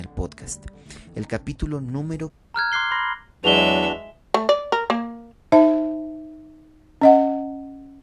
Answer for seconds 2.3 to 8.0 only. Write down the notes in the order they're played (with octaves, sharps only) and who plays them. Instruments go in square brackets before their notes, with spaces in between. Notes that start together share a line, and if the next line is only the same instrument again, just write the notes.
[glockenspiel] A#5 F6 F#6 G#6
C6 D6 F#6 C7 G7
B5 C6 A#6
[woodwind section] E2 F#3 [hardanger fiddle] G#3 E5 [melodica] D4 F#4 [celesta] F7 G7
[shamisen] A3
D5
A#4
A#3
[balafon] D#4 C5 E5 A5
C#4 D#5 F#5